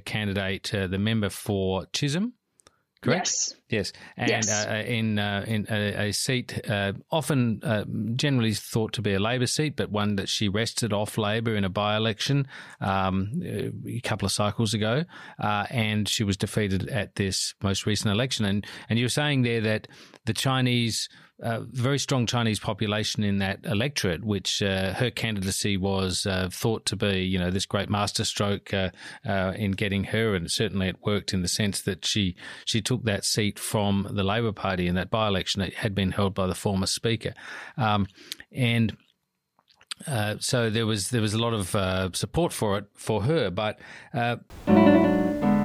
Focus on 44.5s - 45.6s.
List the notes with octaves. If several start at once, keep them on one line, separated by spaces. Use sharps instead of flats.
G#2 F#3 A3 D4
E4
D4
E4
D4
D3 G#3 B3